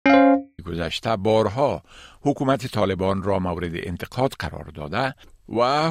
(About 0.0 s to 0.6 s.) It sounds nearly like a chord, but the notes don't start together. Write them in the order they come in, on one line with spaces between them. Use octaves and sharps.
C#4 F5 C5